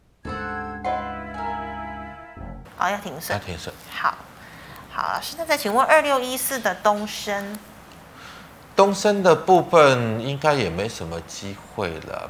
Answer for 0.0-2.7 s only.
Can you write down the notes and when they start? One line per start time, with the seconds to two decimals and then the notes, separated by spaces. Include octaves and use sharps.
0.25 C#2 G2 A4 C5 F#5 G5 E6 G#6
0.84 E4 F4 B4 D#5 E5 F#5 C6
1.34 A#4 G#5
2.37 F1 F#2